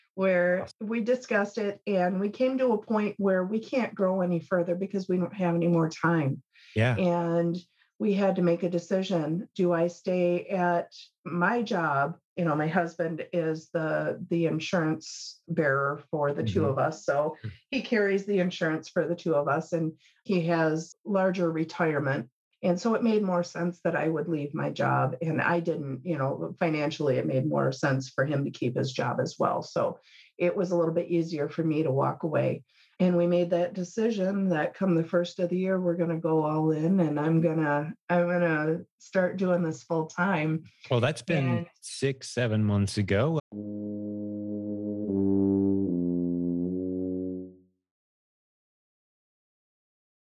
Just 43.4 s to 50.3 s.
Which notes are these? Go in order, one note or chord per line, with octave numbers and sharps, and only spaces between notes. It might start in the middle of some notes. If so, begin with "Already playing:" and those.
G#2
G2
F2
F#2